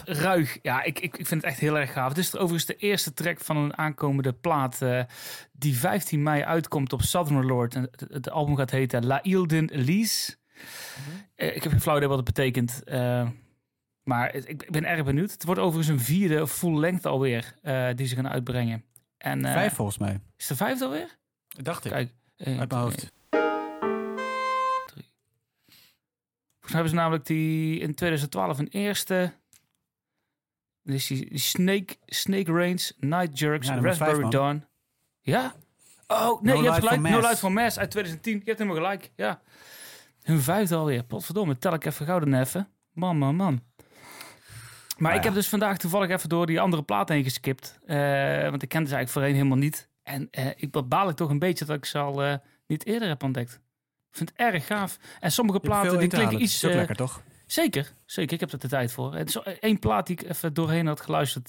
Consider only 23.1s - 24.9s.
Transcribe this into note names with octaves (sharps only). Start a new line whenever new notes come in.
D#4 G#4 A#4
A3 G4
C5 C6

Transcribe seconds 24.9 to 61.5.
drie. Volgens mij hebben ze namelijk die in 2012 een eerste. Dus die, die Snake, Snake Rains, Night Jerks, Ja, Raspberry vijf. Dawn. Ja? Oh, nee, No je hebt gelijk. No. Light for Mass uit 2010. Je hebt helemaal gelijk, ja. Hun vijfde alweer. Potverdomme, tel ik even gouden even. Man, man, man. Maar Nou ik heb dus vandaag toevallig even door die andere plaat heen geskipt. Eh, want ik kende ze eigenlijk voorheen helemaal niet. En eh, ik baal ik toch een beetje dat ik ze al eh, niet eerder heb ontdekt. Ik vind het erg gaaf. En sommige platen die klinken iets... eh, lekker, toch? Zeker, zeker. Ik heb er de tijd voor. Het is één plaat die ik even doorheen had geluisterd.